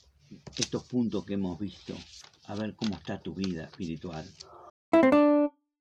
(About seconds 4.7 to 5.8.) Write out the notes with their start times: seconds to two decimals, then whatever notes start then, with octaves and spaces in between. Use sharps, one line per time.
4.93 E4
5.03 C4
5.12 D4